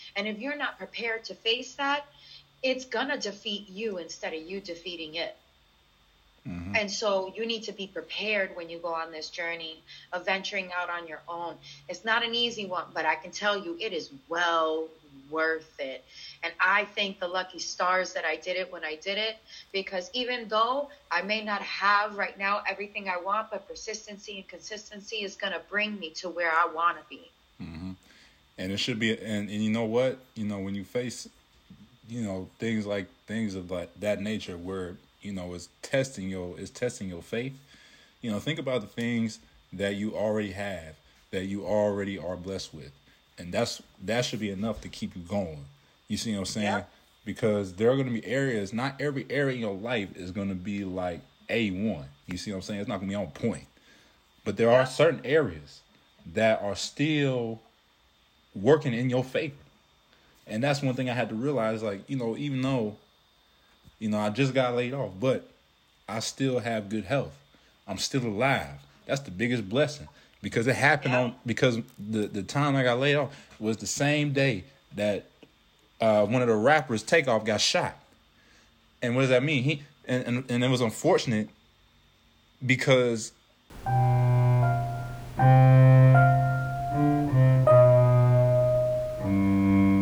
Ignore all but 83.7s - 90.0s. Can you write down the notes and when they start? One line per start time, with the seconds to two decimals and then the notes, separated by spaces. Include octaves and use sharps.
83.86 B2 G5
84.63 F5
85.39 C3 G5
86.15 F5
86.92 D3
87.29 C3
87.67 B2 D#5
89.20 G2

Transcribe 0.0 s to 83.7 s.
And if you're not prepared to face that, it's gonna defeat you instead of you defeating it. Mm-hmm. And so you need to be prepared when you go on this journey of venturing out on your own. It's not an easy one, but I can tell you it is well worth it. And I thank the lucky stars that I did it when I did it because even though I may not have right now everything I want, but persistency and consistency is going to bring me to where I want to be. Mm-hmm. And it should be, and, and you know what? You know, when you face, you know, things like things of that, that nature where you know is testing your is testing your faith you know think about the things that you already have that you already are blessed with and that's that should be enough to keep you going you see what i'm saying yeah. because there are going to be areas not every area in your life is going to be like a1 you see what i'm saying it's not going to be on point but there yeah. are certain areas that are still working in your favor and that's one thing i had to realize like you know even though you know, I just got laid off, but I still have good health. I'm still alive. That's the biggest blessing because it happened yeah. on because the the time I got laid off was the same day that uh, one of the rappers Takeoff got shot. And what does that mean? He and, and, and it was unfortunate because